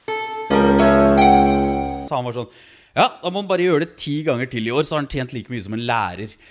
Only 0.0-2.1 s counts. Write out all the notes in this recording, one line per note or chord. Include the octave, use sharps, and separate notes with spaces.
A4
C#2 F3 G3 A#4
F3 C#5 E5
F#5 G5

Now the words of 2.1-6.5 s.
Så han var sånn Ja, da må han bare gjøre det ti ganger til i år, så har han tjent like mye som en lærer.